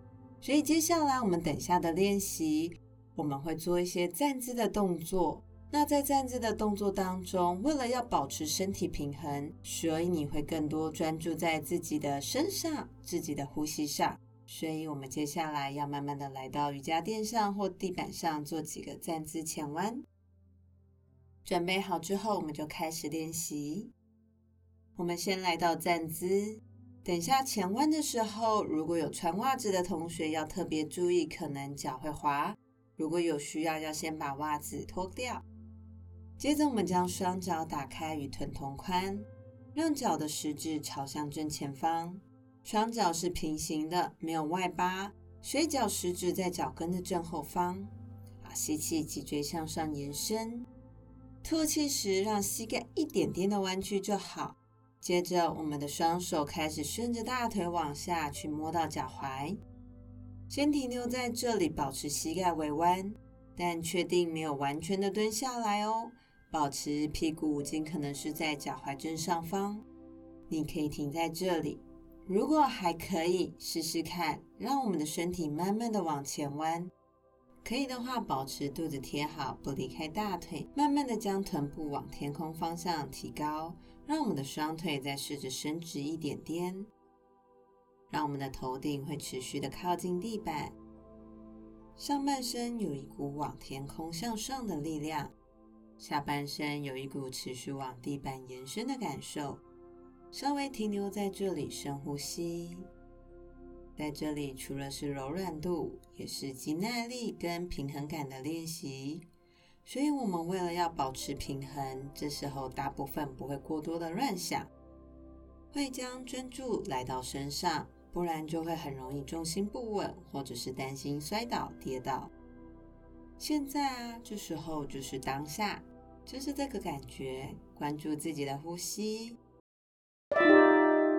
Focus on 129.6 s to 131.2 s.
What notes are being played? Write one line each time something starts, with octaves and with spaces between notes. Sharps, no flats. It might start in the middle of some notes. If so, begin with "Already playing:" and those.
D#4 F4 G4 D5 E5